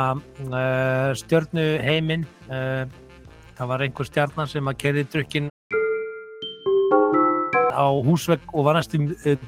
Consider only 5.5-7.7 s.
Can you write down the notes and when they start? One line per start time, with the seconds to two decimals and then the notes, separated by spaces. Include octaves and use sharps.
5.71 A4 F6 C7 D7
6.42 G7
6.66 G4
6.91 D#4 G#4 C5 G5 C#6 F6
7.12 D#4 F4 E6 B6
7.53 B4 F#5 C6 E6 G#6 D7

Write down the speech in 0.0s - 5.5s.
uh, stjörnu heiminn, uh, það var einhver stjarnan sem að kerði drukkin